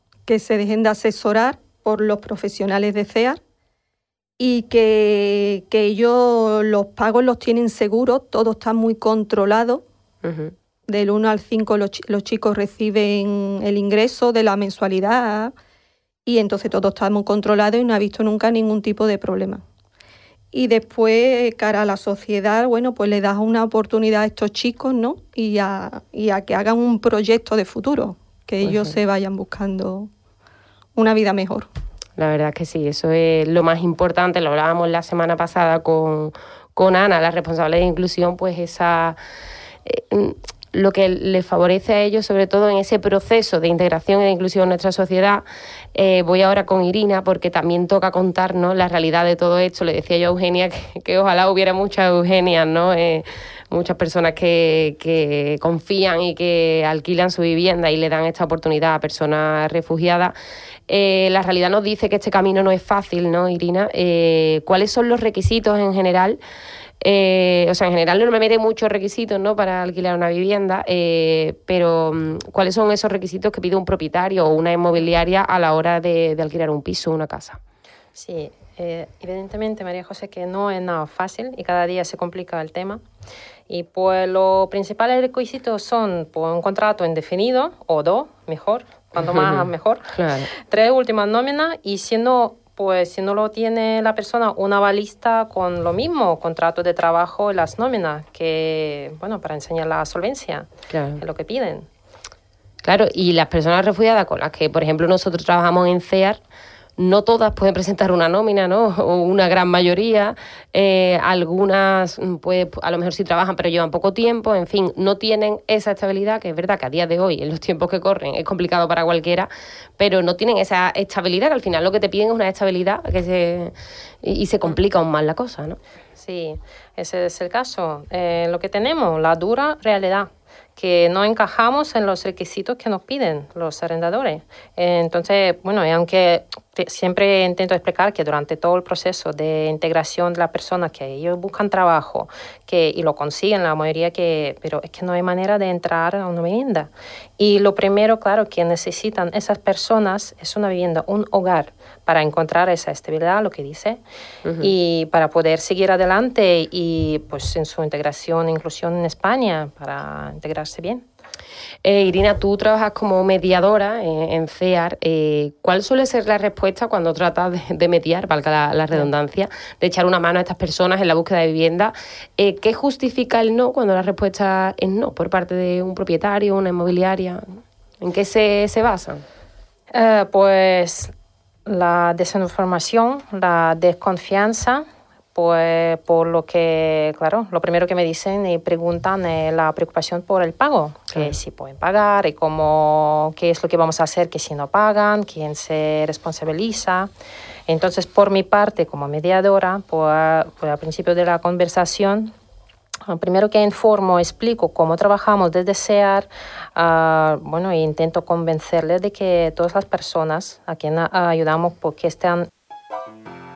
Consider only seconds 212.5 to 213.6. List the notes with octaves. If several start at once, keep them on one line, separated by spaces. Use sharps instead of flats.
G#5
C5 E5 F#5 B5 D6
A2
F1 F2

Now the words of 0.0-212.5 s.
que se dejen de asesorar por los profesionales de CEAR y que, ellos los pagos los tienen seguros, todo está muy controlado. Del 1 al 5 los, chicos reciben el ingreso de la mensualidad y entonces todo está muy controlado y no ha visto nunca ningún tipo de problema y después cara a la sociedad, bueno, pues le das una oportunidad a estos chicos, ¿no? Y a, y a que hagan un proyecto de futuro, que ellos se vayan buscando una vida mejor. La verdad es que sí, eso es lo más importante, lo hablábamos la semana pasada con, con Ana, la responsable de inclusión, pues esa... Eh, lo que les favorece a ellos, sobre todo en ese proceso de integración e inclusión en nuestra sociedad. Eh, voy ahora con Irina porque también toca contarnos la realidad de todo esto. Le decía yo a Eugenia que, ojalá hubiera muchas Eugenias, ¿no? Eh, muchas personas que, que, confían y que alquilan su vivienda y le dan esta oportunidad a personas refugiadas. Eh, la realidad nos dice que este camino no es fácil, ¿no, Irina? ¿Cuáles son los requisitos en general? Eh, o sea, en general no me mete muchos requisitos ¿no? para alquilar una vivienda, eh, pero mm, ¿cuáles son esos requisitos que pide un propietario o una inmobiliaria a la hora de, alquilar un piso o una casa? Sí, eh, evidentemente, María José, que no es nada fácil y cada día se complica el tema. Y pues los principales requisitos son pues, un contrato indefinido o dos, mejor, cuanto más mejor. Tres últimas nóminas y siendo pues si no lo tiene la persona, una balista con lo mismo, contrato de trabajo y las nóminas, que, bueno, para enseñar la solvencia, que es lo que piden. Claro, y las personas refugiadas con las que, por ejemplo, nosotros trabajamos en CEAR, no todas pueden presentar una nómina, ¿no? O una gran mayoría. Eh, algunas, mm, pues, a lo mejor sí trabajan, pero llevan poco tiempo. En fin, no tienen esa estabilidad, que es verdad que a día de hoy, en los tiempos que corren, es complicado para cualquiera, pero no tienen esa estabilidad, que al final lo que te piden es una estabilidad que se, y, se complica aún más la cosa, ¿no? Sí, ese es el caso. Eh, lo que tenemos, la dura realidad que no encajamos en los requisitos que nos piden los arrendadores. Entonces, bueno, aunque siempre intento explicar que durante todo el proceso de integración de la persona, que ellos buscan trabajo que, y lo consiguen, la mayoría que, pero es que no hay manera de entrar a una vivienda. Y lo primero, claro, que necesitan esas personas es una vivienda, un hogar, para encontrar esa estabilidad, lo que dice, y para poder seguir adelante y pues en su integración e inclusión en España, para integrarse bien. Eh, Irina, tú trabajas como mediadora en, CEAR. Eh, ¿Cuál suele ser la respuesta cuando tratas de, mediar, valga la, redundancia, de echar una mano a estas personas en la búsqueda de vivienda? Eh, ¿Qué justifica el no cuando la respuesta es no por parte de un propietario, una inmobiliaria? ¿En qué se, se basan? pues la desinformación, la desconfianza pues por lo que, claro, lo primero que me dicen y preguntan es la preocupación por el pago, que si pueden pagar y cómo, qué es lo que vamos a hacer que si no pagan, quién se responsabiliza. Entonces, por mi parte, como mediadora, pues, pues al principio de la conversación Primero que informo, explico cómo trabajamos desde SEAR, uh, bueno, e intento convencerles de que todas las personas a quienes ayudamos porque están